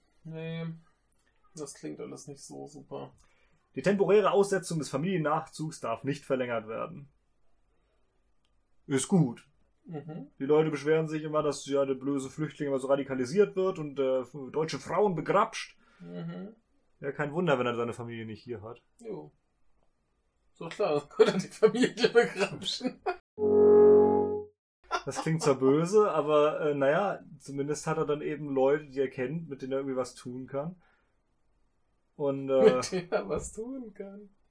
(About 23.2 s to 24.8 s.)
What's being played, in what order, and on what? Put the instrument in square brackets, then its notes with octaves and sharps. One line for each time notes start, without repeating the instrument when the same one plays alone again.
[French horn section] F#2 A#3 G#4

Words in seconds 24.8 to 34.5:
Das klingt zwar böse, aber äh, naja, zumindest hat er dann eben Leute, die er kennt, mit denen er irgendwie was tun kann. Und äh, Mit dem er was tun kann.